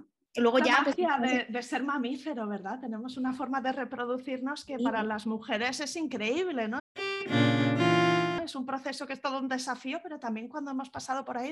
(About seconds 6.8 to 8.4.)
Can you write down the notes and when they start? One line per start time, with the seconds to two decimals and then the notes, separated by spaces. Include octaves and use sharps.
6.97 G4
7.29 A#2 C#3 D4
7.78 E3 F4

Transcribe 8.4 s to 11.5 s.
Es un proceso que es todo un desafío, pero también cuando hemos pasado por ahí